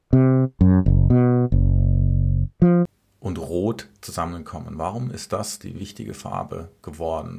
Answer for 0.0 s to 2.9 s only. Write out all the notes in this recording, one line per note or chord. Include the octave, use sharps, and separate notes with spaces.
C3
F#2
F#1
B2
F#1
F3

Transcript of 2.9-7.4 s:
und Rot zusammenkommen? Warum ist das die wichtige Farbe geworden?